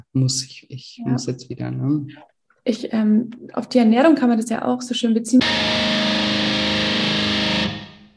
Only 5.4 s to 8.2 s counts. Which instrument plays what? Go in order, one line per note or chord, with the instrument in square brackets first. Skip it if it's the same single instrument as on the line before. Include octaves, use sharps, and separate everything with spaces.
[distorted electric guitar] D#2 G#2